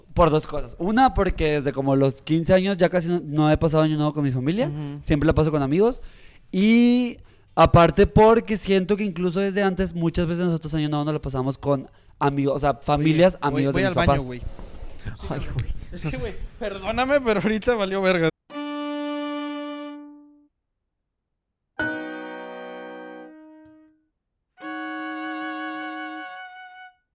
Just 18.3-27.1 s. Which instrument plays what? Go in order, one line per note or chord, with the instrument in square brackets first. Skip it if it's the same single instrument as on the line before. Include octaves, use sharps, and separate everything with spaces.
[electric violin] D4 D5
[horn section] F#3 B3 G5 [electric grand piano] D#4 [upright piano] F#6
[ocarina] D#4 [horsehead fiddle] C#5 [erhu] F#5